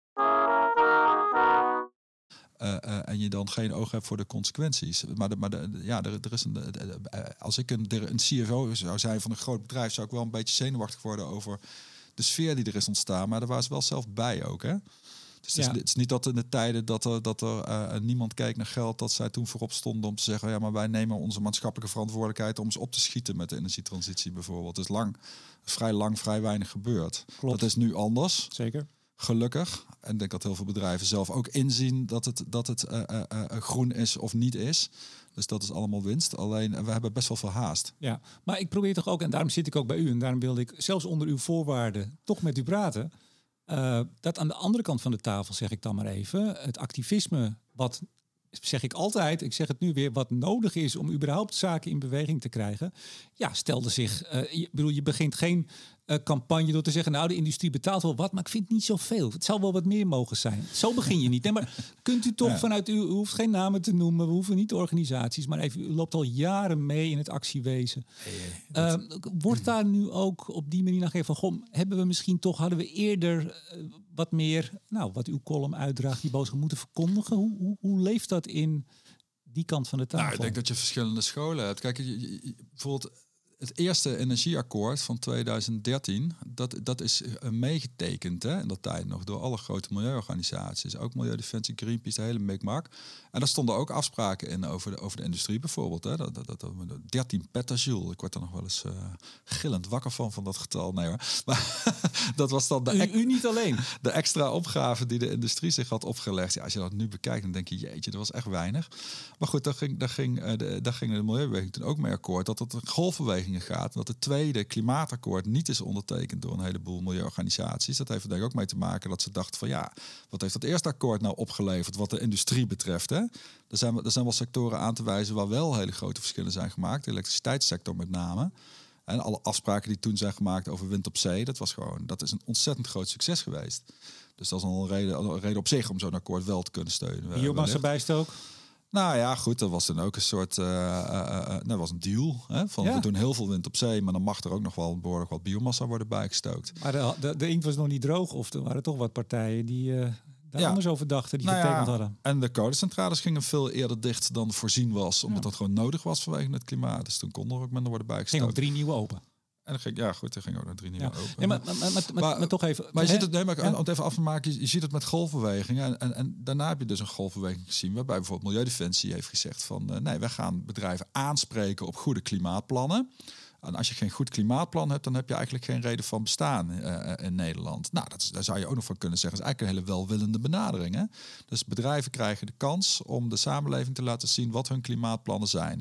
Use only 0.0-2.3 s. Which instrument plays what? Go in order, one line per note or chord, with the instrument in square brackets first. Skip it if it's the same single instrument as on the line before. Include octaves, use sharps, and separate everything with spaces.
[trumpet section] A#3 C#4 E4 G#4
A#4
A#3 D#4 F#4 A#4
G#4
B3 D#4 F#4 A#4